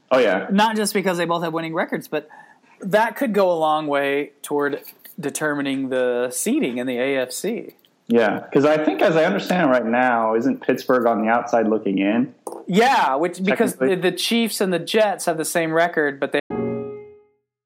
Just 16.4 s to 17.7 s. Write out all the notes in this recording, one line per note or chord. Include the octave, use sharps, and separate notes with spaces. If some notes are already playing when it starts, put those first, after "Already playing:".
B2 F#3 A#3 C#4 G#4